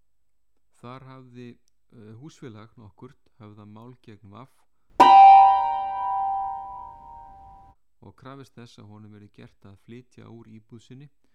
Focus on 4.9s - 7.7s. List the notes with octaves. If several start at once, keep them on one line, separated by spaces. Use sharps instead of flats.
G5 A#5 B5